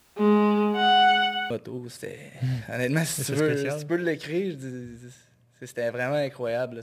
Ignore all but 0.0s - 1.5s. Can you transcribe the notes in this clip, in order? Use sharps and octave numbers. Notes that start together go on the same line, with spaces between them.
G#3
F#5